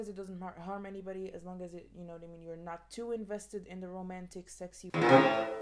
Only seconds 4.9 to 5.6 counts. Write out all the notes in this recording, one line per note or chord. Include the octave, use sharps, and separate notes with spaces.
E2
A#2
C3
A2